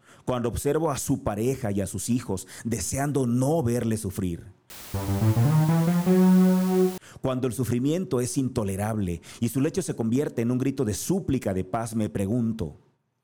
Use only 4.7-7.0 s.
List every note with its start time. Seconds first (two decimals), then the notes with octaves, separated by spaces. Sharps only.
4.94 G2
5.08 G2
5.21 A2
5.36 A#2
5.45 D3
5.50 D#3
5.69 E3
5.87 F3
6.06 F#3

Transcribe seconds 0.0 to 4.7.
cuando observo a su pareja y a sus hijos deseando no verle sufrir,